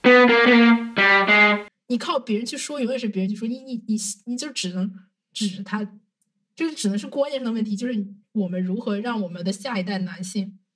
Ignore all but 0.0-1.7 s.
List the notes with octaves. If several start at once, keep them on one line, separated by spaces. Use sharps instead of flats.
B3
A#3
B3
A#3
G3
G#3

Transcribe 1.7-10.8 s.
你靠别人去说，永远是别人去说。你你你你就只能指他，就是只能是观念上的问题。就是我们如何让我们的下一代男性，